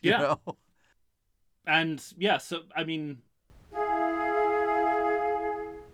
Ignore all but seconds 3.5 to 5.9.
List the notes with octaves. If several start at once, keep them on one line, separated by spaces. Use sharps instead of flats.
E4 G#4 F5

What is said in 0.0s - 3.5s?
You Yeah. know? and yeah, so I mean,